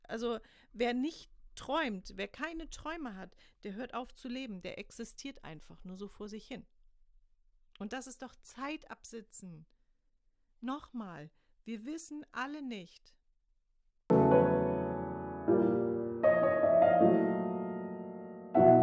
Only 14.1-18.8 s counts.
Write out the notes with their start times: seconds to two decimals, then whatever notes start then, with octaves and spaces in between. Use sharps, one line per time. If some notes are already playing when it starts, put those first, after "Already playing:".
Already playing: E2 C#3 F#3 A3 A4 B4
14.31 B4 C#5
15.48 A#2 G3 A#3
16.23 C#5 D#5
16.43 C#5 D#5
16.63 D5 E5
16.81 D#5 F5
17.00 A#2 F#3 A3
18.54 B2 F#3 B3 E5 F#5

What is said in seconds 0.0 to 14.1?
Also wer nicht träumt, wer keine Träume hat, der hört auf zu leben, der existiert einfach nur so vor sich hin. Und das ist doch Zeit absitzen. Nochmal, wir wissen alle nicht,